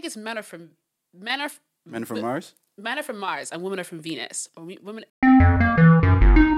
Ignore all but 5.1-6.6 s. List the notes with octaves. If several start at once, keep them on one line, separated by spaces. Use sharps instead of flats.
C4
F2
A#3
E3
F#2
G1
D#4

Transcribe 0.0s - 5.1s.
it's Men Are From Men Are Men from Mars. Men are from Mars and women are from Venus. Or we, women,